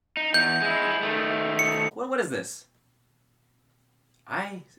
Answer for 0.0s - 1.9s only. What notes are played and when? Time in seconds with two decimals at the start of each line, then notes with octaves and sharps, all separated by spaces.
0.17 D#4
0.34 E2 G6
0.62 G#3 E4
1.03 D#3 A3
1.59 C#7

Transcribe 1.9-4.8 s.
What what is this? I